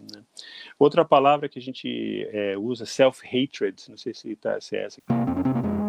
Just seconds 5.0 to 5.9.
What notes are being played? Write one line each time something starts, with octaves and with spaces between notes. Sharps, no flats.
C3 A#3
F2 C4
C#4
C3 C4
A#3
F2 G#3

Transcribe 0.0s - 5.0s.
Né? Outra palavra que a gente é, usa, self-hatred, não sei se, tá, se é essa